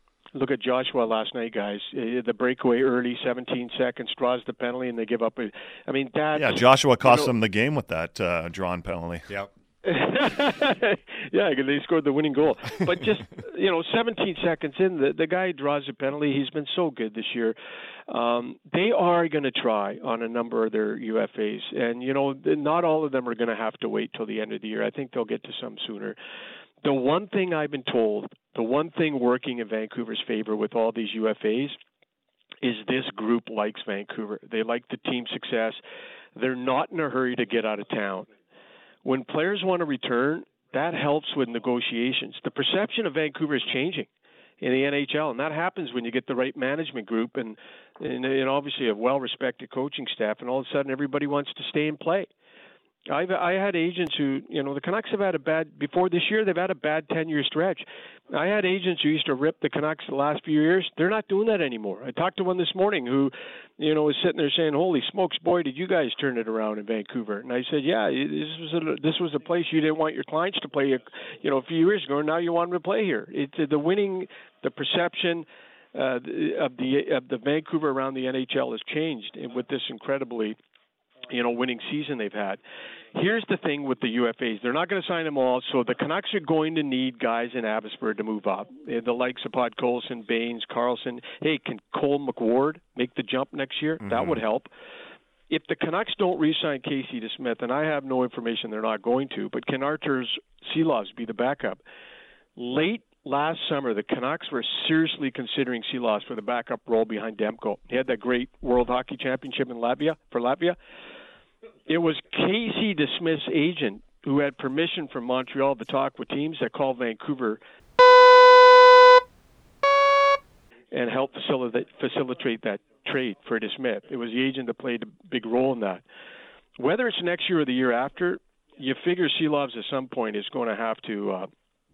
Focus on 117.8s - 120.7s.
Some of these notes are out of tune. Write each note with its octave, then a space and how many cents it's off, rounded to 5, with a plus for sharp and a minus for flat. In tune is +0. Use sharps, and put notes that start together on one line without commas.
B4 +25
C#5 +15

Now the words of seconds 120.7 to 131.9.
and help facilitate, facilitate that trade for DeSmith. It was the agent that played a big role in that. Whether it's next year or the year after, you figure Silovs at some point is going to have to uh,